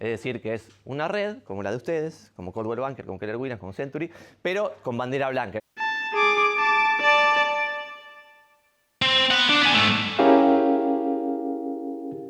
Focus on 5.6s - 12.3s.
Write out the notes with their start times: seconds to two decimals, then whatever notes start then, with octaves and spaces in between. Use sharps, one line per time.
5.78 A5
6.13 G#4 D6
6.58 A5 D6
7.01 D5 A5
9.02 C4
9.31 B4 F#5
9.49 D4
9.61 B3 G#5
9.74 G#2 A3
10.19 C#4 E4 G4 G#4 A#4 F5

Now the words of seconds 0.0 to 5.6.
Es decir, que es una red, como la de ustedes, como Coldwell Banker, como Keller Williams, como Century, pero con bandera blanca.